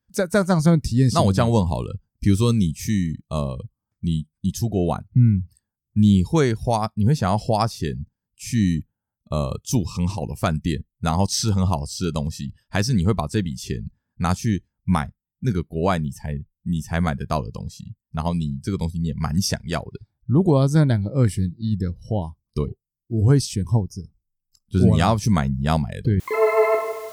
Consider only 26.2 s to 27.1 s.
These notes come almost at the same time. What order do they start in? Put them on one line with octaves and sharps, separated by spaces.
C6 A4 E5